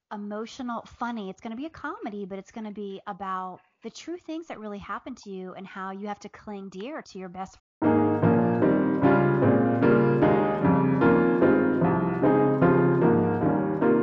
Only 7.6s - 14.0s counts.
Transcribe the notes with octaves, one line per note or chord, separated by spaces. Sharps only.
G#2 D#3 A#3 D#4 G#4
A#2 F3 A#3 C#4
D#3 G3 C4
C#2 C#3 G3 C#4 F4
A#2 G#3 C4
C#3 G3 A#3 F4
D#2 D#3 G#3 D#4 G#4
F2 C#3 G3
F2 D#3 A#3 C#4 F4
G2 D#3 G#3 C4 F4
C2 C3 F3
C#3 G#3 C4 D#4 G#4
D#2 C#3 F3 C4 F4
G#2 F3 A#3
D#2 D#3 G3 C#4
C3 D#3 A#3 F4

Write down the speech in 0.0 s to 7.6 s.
emotional, funny. It's going to be a comedy, but it's going to be about the true things that really happen to you and how you have to cling dear to your best